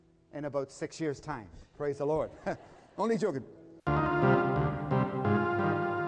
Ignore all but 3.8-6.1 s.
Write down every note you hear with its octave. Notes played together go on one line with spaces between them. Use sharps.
D2 F4
D#4
F4
C3 G3
D2
C3 G3
G#2 F4
D#3 G3